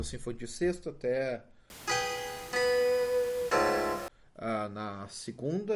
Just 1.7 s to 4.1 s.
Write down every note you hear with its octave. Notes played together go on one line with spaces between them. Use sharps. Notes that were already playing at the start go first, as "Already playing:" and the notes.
G#4 B4 G5
B3 B4 B5
C#2 G#2 A3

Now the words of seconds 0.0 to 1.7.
assim, foi de sexta até